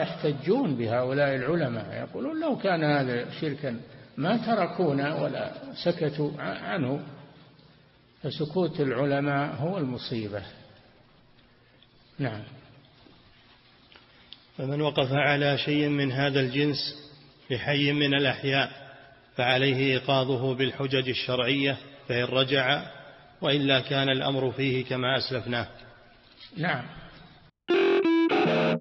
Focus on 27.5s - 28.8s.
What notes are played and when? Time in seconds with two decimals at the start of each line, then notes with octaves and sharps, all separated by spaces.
27.70 F4 G4
28.05 E4
28.31 D4 E4 F4 G#4 F#5 G5
28.45 E3 A#3 A4 C5 D#5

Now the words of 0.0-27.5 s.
يحتجون بهؤلاء العلماء يقولون لو كان هذا شركا ما تركونا ولا سكتوا عنه فسكوت العلماء هو المصيبة. نعم. فمن وقف على شيء من هذا الجنس بحي من الأحياء فعليه إيقاظه بالحجج الشرعية فإن رجع وإلا كان الأمر فيه كما أسلفناه. نعم.